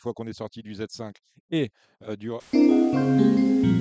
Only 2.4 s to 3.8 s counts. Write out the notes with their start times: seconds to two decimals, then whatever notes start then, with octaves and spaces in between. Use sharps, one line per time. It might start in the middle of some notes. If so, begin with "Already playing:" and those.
2.53 C4 D4 E4 A#4 D5
2.69 G#4 D#5 F5 F#5
2.93 C#3 C4 F5 C6 G6
3.18 G#3 A#3 G4 G#4
3.37 C4
3.63 A#2 F3 G3